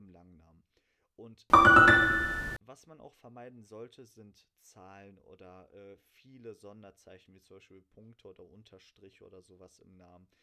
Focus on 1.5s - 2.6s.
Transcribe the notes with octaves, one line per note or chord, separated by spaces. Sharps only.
D6
F#6
E6
A6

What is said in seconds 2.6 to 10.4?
was man auch vermeiden sollte, sind Zahlen oder äh, viele Sonderzeichen, wie zum Beispiel Punkte oder Unterstriche oder sowas im Namen.